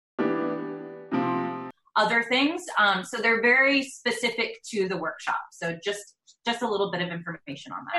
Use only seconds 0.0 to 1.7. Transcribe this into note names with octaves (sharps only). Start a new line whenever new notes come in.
E3 B3 D4 G4
C3 F3 C4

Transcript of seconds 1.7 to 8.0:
other things. Um, so they're very specific to the workshop. So just just a little bit of information on that.